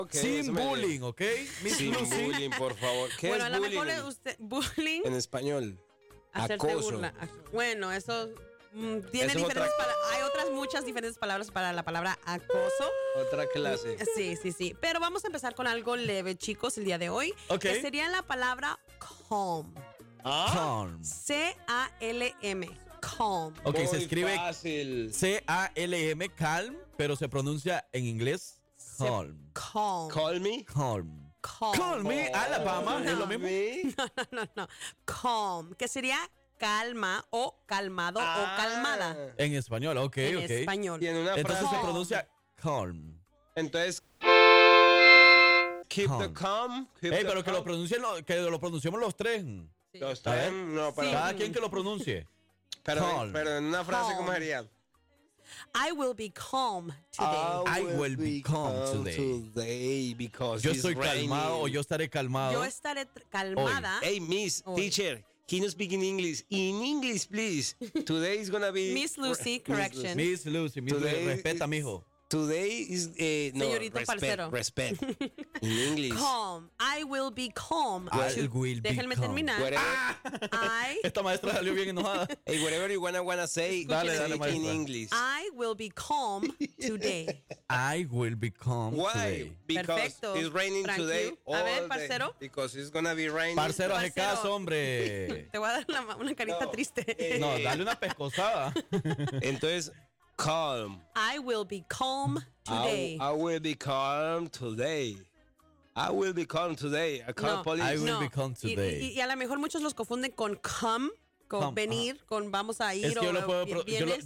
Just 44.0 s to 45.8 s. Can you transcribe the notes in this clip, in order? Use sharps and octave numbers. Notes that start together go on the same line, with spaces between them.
F4 A4 C5
E6 C7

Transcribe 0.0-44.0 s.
Ok, eso Sin bullying, ¿ok? Miss Sin Lucy. bullying, por favor. ¿Qué Bueno, es a lo bullying mejor usted. Bullying. en español? Hacerte Acoso. burla. Bueno, eso. mm, tiene Eso es diferentes otra- pala- Hay otras muchas diferentes palabras para la palabra acoso. Otra clase. Sí, sí, sí. Pero vamos a empezar con algo leve, chicos, el día de hoy. Ok. Que sería la palabra calm. Calm. C-A-L-M. calm. Ok, se Muy escribe fácil. C-A-L-M, calm, pero se pronuncia en inglés calm. Calm. Call me. Calm. Calm. Call me, Alabama, es lo mismo. No, no, no, no. Calm, que sería calma o calmado Ah. o calmada. En español, ok, en ok. español. Y en una Entonces frase. se pronuncia calm. Entonces,